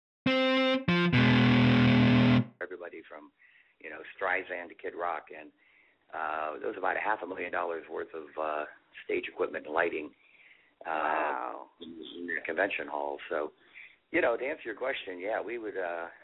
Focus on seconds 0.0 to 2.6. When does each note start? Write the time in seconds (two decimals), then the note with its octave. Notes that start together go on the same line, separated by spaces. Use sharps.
0.27 C4
0.89 F3
1.14 B2 G#3